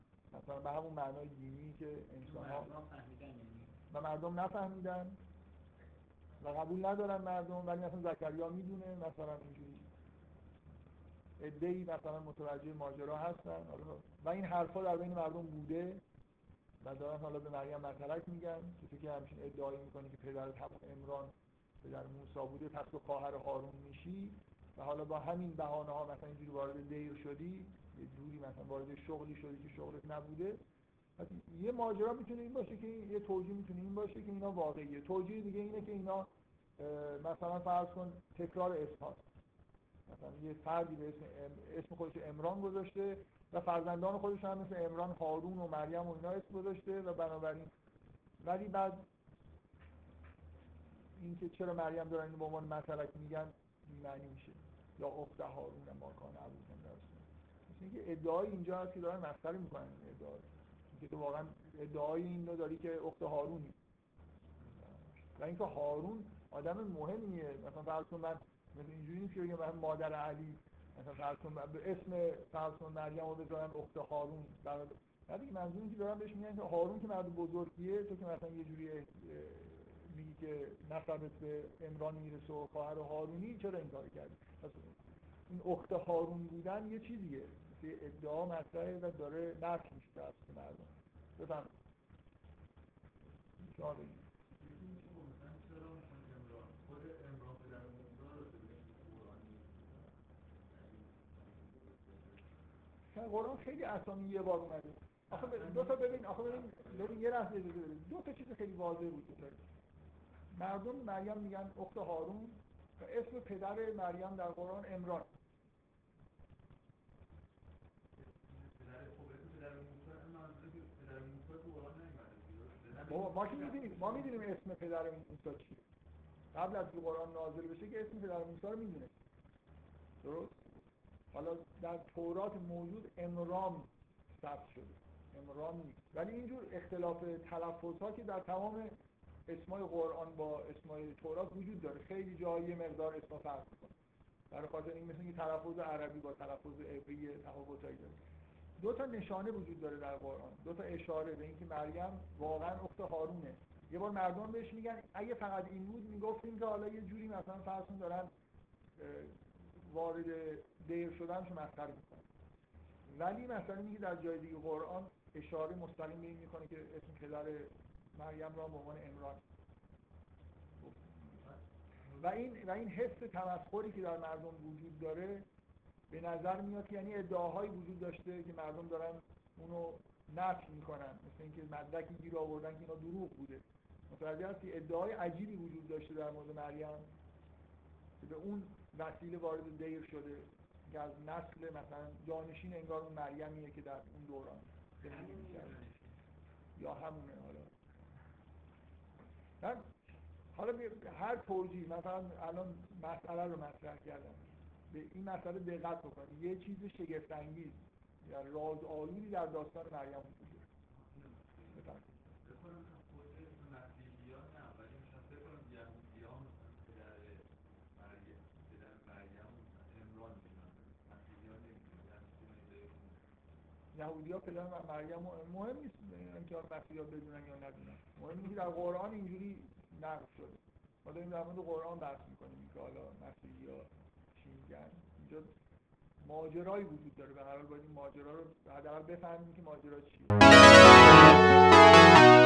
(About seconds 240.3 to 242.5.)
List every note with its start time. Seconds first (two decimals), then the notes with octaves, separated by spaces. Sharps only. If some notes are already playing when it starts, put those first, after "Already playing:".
Already playing: G#2
240.41 E2 C#4 E4
240.51 B4 D#5
240.63 E2 C#5 E5
240.74 B4 D#5
240.84 E2 F#4 A4
241.06 D#3
241.29 F#2
241.50 F#2
241.72 F#2 E4 G#4
241.93 E3 F#4 A4
242.15 B2 D#4 F#4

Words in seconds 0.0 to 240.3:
مثلا به همون معنای دینی که انسان ها یعنی. و مردم نفهمیدن و قبول ندارن مردم ولی مثلا زکریا می‌دونه مثلا اینجوری ادهی مثلا متوجه ماجرا هستن. و این حرفا در بین مردم بوده. و دارن حالا به مریم مطلق میگن که که همچین ادعایی می‌کنه که پدرت همون امران پدر موسی بوده پس تو خواهر هارون میشی. و حالا با همین بهانه ها مثلا اینجوری وارد دیر شدی یه جوری مثلا وارد شغلی شدی که شغلت نبوده. یه ماجرا می‌تونه این باشه که یه توجیه می‌تونه این باشه که اینا واقعیه. توجیه دیگه اینه که اینا مثلا فرض کن تکرار هست مثلا یه فردی به اسم اسم خودش امران گذاشته و فرزندان خودش هم مثل امران هارون و مریم و اینا اسم گذاشته و بنابراین ولی بعد اینکه چرا مریم دارن اینو به عنوان مسلک میگن معنی میشه. یا اخت هارون ماکان ابو مثل اینکه ادعای اینجا هست که دارن مسخره می‌کنن این ادعا که تو واقعا ادعای این رو داری که اخت هارونی. و اینکه هارون آدم مهمیه. مثلا فرض کن من مثل اینجوری نیست که بگم مادر علی مثلا فرض به اسم فرض کن مریم رو بذارن اخت هارون. نه دیگه منظور که دارن بهش میگن که هارون که مرد بزرگیه تو که مثلا یه جوری میگی که نسبت به امران می‌رسه و خواهر هارونی چرا این کار کردی این اخت هارون بودن یه چیزیه. مثل ادعا مطرحه و داره نفت میشه که مردم. بفهم شما بگید قرآن خیلی اسامی یه بار اومده. آخه دو تا ببین آخه ببین ببین یه لحظه ببین دو تا چیز خیلی واضح بود مردم مریم میگن اخت هارون و اسم پدر مریم در قرآن امران ما که می‌دونیم ما می‌دونیم اسم پدر موسی چیه. قبل از که قرآن نازل بشه که اسم پدر موسی رو می‌دونه درست؟ حالا در تورات موجود امرام ثبت شده. امرام نیست. ولی اینجور اختلاف تلفظ ها که در تمام اسمای قرآن با اسمای تورات وجود داره. خیلی جایی مقدار اسما فرق می‌کنه. برای خاطر این مثل تلفظ عربی با تلفظ عبری تفاوتایی داره. دو تا نشانه وجود داره در قرآن. دو تا اشاره به اینکه مریم واقعا اخت هارونه. یه بار مردم بهش میگن اگه فقط این بود می‌گفتیم که حالا یه جوری مثلا فرضون دارن وارد دیر شدنشو مسخره می‌کنن ولی مثلا میگه در جای دیگه قرآن اشاره مستقیم به این می‌کنه که اسم پدر مریم را به عنوان امران و این و این حس تمسخری که در مردم وجود داره به نظر میاد که یعنی ادعاهایی وجود داشته که مردم دارن اونو نفی می‌کنن. مثل اینکه مدرکی گیر آوردن که اینا دروغ بوده. متوجه هستی؟ ادعای عجیبی وجود داشته در مورد مریم. که به اون وسیله وارد دیر شده. که از نسل مثلا جانشین انگار اون مریمیه که در اون دوران زندگی می‌کرده یا همونه حالا. حالا هر توجیه مثلا الان مسئله رو مطرح کردم. به این مسئله دقت بکنید. یه چیز شگفت انگیز یا راز آلودی در داستان مریم وجود یهودی ها پدر مریم مهم نیست. اینکه مسیحی ها بدونن یا ندونن. مهم که در قرآن اینجوری نقل شده. ما داریم در مورد قرآن بحث می‌کنیم که حالا مسیحی ها چی میگن. اینجا ماجرایی وجود داره. به هر حال باید این ماجرا رو حداقل بفهمیم که ماجرا چیه.